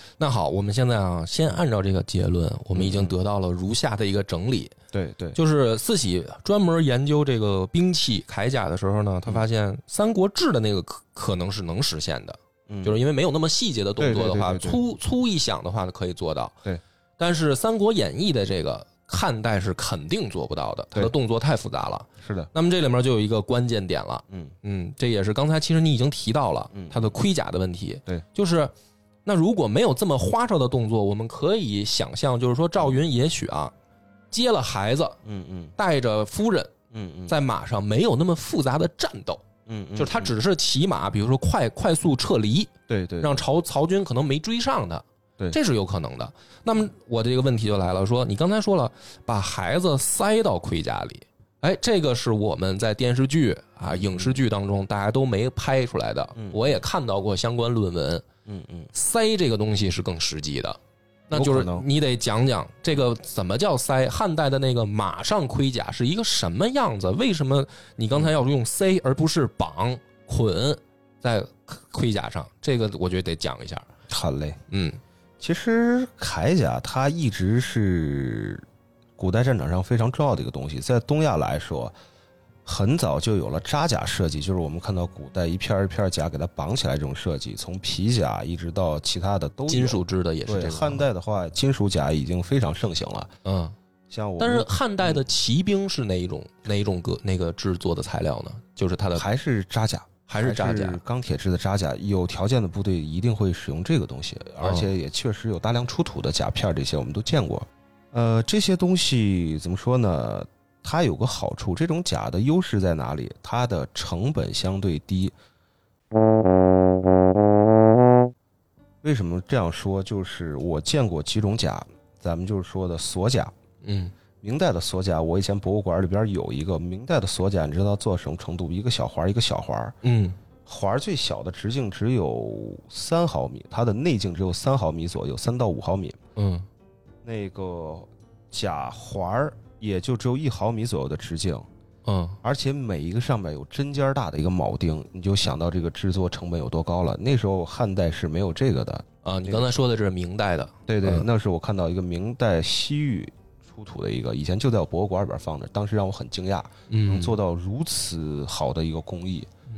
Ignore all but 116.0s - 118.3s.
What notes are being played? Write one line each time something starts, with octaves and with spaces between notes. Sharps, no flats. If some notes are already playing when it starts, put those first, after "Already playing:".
A2
F#2
F#2
G#2
A2
B2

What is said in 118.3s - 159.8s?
为什么这样说？就是我见过几种甲，咱们就是说的锁甲。嗯明代的锁甲，我以前博物馆里边有一个明代的锁甲，你知道做什么程度？一个小环儿，一个小环儿，嗯环儿最小的直径只有三毫米，它的内径只有三毫米左右，三到五毫米。嗯那个假环儿也就只有一毫米左右的直径，嗯而且每一个上面有针尖儿大的一个铆钉，你就想到这个制作成本有多高了。那时候汉代是没有这个的。啊，你刚才说的这是明代的。对对，嗯那是我看到一个明代西域出土的一个，以前就在我博物馆里边放着，当时让我很惊讶，能嗯做到如此好的一个工艺，嗯